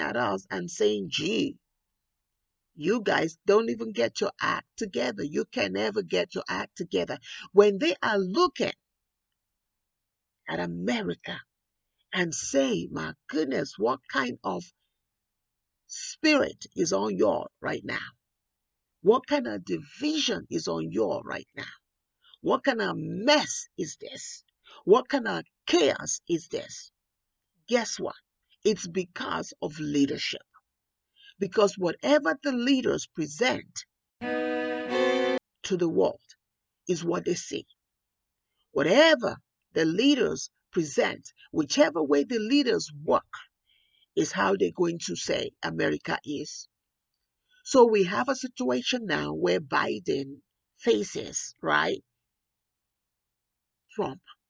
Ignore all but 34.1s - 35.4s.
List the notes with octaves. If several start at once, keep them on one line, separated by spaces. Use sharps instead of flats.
B3 D#4
B3 C4 F#4 A4 C5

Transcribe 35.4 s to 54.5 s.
to the world is what they see. Whatever the leaders present, whichever way the leaders work, is how they're going to say America is. So we have a situation now where Biden faces, right? Trump.